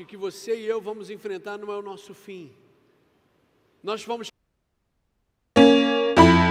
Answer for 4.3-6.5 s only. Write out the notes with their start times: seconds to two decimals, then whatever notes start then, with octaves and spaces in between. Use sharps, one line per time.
5.56 A#3 C#4
6.17 F2 E4 B5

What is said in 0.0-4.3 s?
que você e eu vamos enfrentar não é o nosso fim. Nós fomos